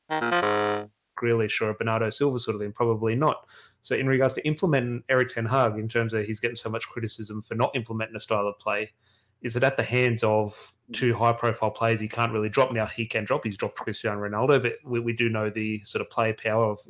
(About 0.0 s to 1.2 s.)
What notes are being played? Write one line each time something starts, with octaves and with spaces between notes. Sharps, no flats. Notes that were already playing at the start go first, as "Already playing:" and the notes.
D#3
A#2
F3
G#2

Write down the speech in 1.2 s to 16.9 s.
Grealish or a Bernardo Silva sort of thing? Probably not. So in regards to implementing Erik Ten Hag, in terms of he's getting so much criticism for not implementing a style of play, is it at the hands of two high profile players he can't really drop? Now, he can drop. He's dropped Cristiano Ronaldo, but we, we do know the sort of player power of